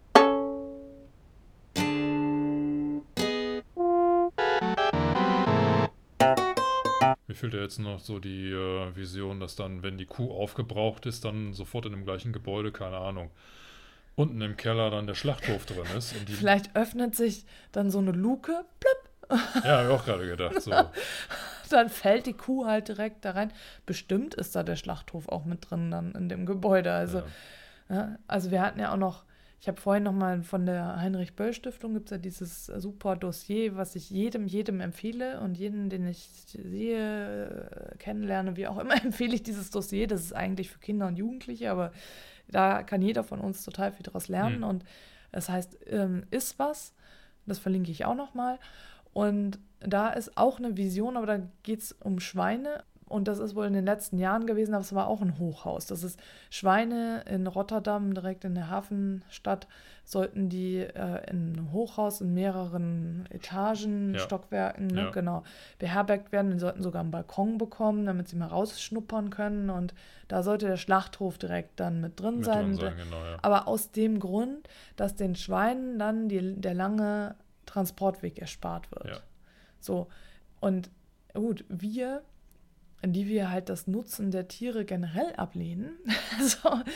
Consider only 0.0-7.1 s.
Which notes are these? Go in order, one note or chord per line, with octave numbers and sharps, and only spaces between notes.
C#4 A4
D2 D3 D4 G#4 A5
B3 G#4 D#5
F4
F#4 G#4 A4 B4 F5
F#3 A3
G4 G#4 D5 E5 G5
E2 D3 A#3
F#3 G3 B3 C4
G#2 C3 E3 A3 A#3
C3
F#4
C5
C5
C3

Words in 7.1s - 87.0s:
Mir fehlt ja jetzt noch so die äh, Vision, dass dann, wenn die Kuh aufgebraucht ist, dann sofort in dem gleichen Gebäude, keine Ahnung, unten im Keller dann der Schlachthof drin ist. Vielleicht öffnet sich dann so eine Luke, plöpp, ja, habe ich auch gerade gedacht. So. dann fällt die Kuh halt direkt da rein. Bestimmt ist da der Schlachthof auch mit drin dann in dem Gebäude. Also, ja. ja, also wir hatten ja auch noch, ich habe vorhin noch mal von der Heinrich-Böll-Stiftung gibt es ja dieses super Dossier, was ich jedem, jedem empfehle und jeden, den ich sehe, kennenlerne, wie auch immer, empfehle ich dieses Dossier. Das ist eigentlich für Kinder und Jugendliche, aber da kann jeder von uns total viel daraus lernen. Mhm. Und das heißt, ähm, ist was, das verlinke ich auch noch mal. Und da ist auch eine Vision, aber da geht es um Schweine. Und das ist wohl in den letzten Jahren gewesen, aber es war auch ein Hochhaus. Das ist Schweine in Rotterdam, direkt in der Hafenstadt, sollten die äh, in einem Hochhaus in mehreren Etagen, Ja. Stockwerken, ne, Ja. genau, beherbergt werden. Die sollten sogar einen Balkon bekommen, damit sie mal rausschnuppern können. Und da sollte der Schlachthof direkt dann mit drin Mit sein. sein, genau, ja. Aber aus dem Grund, dass den Schweinen dann die, der lange Transportweg erspart wird. So, und gut, wir, die wir halt das Nutzen der Tiere generell ablehnen, so,